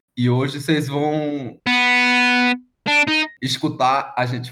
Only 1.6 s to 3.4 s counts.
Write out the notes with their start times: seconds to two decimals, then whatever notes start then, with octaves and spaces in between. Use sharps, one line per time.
1.67 B3
2.87 D4
3.07 D#4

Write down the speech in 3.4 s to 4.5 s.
escutar a gente